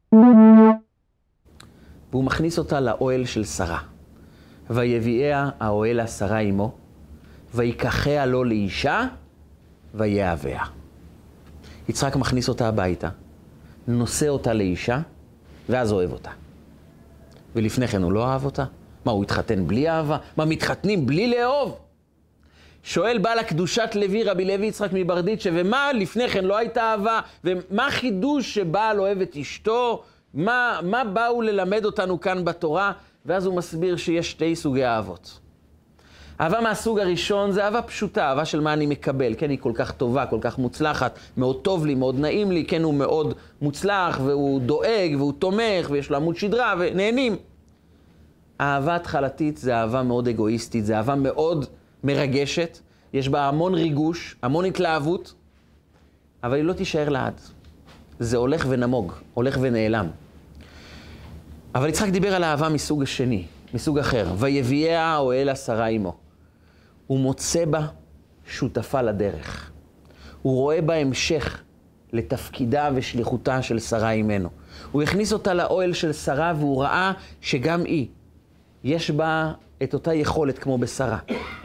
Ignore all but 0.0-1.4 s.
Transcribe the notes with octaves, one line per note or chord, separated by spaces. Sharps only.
A3
B3
A3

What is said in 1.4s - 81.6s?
והוא מכניס אותה לאוהל של שרה. ויביאיה האוהלה שרה עמו, ויקחיה לו לאישה, ויאהביה. יצחק מכניס אותה הביתה, נושא אותה לאישה, ואז אוהב אותה. ולפני כן הוא לא אהב אותה? מה, הוא התחתן בלי אהבה? מה, מתחתנים בלי לאהוב? שואל בעל הקדושת לוי, רבי לוי יצחק מברדיצ'ה, ומה לפני כן לא הייתה אהבה? ומה החידוש שבעל אוהב את אשתו מה, מה באו ללמד אותנו כאן בתורה? ואז הוא מסביר שיש שתי סוגי אהבות. אהבה מהסוג הראשון זה אהבה פשוטה, אהבה של מה אני מקבל. כן, היא כל כך טובה, כל כך מוצלחת, מאוד טוב לי, מאוד נעים לי, כן, הוא מאוד מוצלח, והוא דואג, והוא תומך, ויש לו עמוד שדרה, ונהנים. אהבה התחלתית זה אהבה מאוד אגואיסטית, זה אהבה מאוד מרגשת, יש בה המון ריגוש, המון התלהבות, אבל היא לא תישאר לעד. זה הולך ונמוג, הולך ונעלם. אבל יצחק דיבר על אהבה מסוג השני, מסוג אחר. ויביאה אוהל עשרה עמו. הוא מוצא בה שותפה לדרך. הוא רואה בה המשך לתפקידה ושליחותה של שרה אימנו. הוא הכניס אותה לאוהל של שרה והוא ראה שגם היא, יש בה את אותה יכולת כמו בשרה.